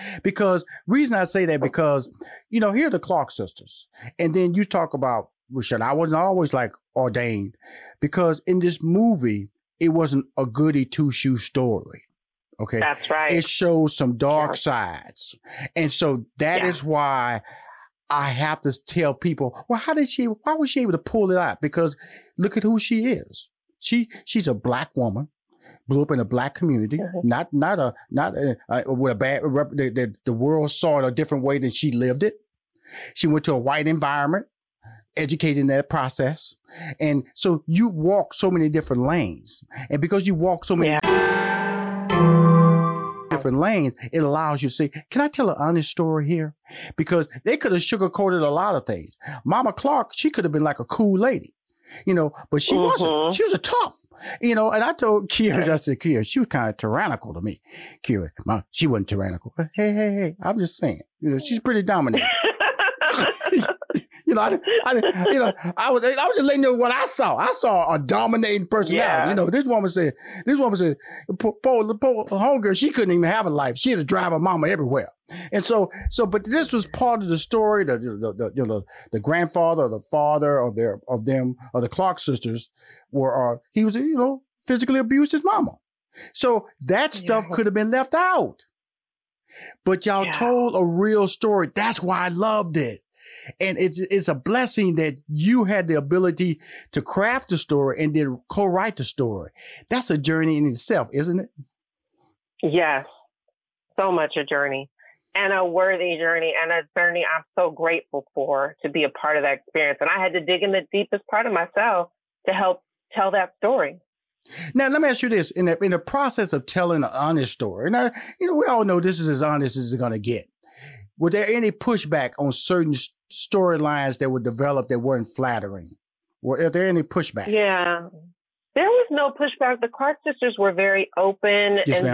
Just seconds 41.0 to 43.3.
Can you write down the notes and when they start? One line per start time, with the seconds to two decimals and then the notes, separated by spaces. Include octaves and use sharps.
41.04 G3 E4 F#4 G#4 A#4 G5 A5 G6
42.10 E3 F3 G4 A4 C6 D6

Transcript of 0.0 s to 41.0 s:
because reason I say that because, you know, here are the Clark sisters. And then you talk about Rashad. I wasn't always like ordained because in this movie, it wasn't a goody two shoe story. Okay. That's right. It shows some dark yeah. sides. And so that yeah. is why I have to tell people, well, how did she, why was she able to pull it out? Because look at who she is. She, she's a black woman, blew up in a black community, mm-hmm. not, not a, not a, uh, with a bad, the, the, the world saw it a different way than she lived it. She went to a white environment educating that process. And so you walk so many different lanes. And because you walk so many yeah.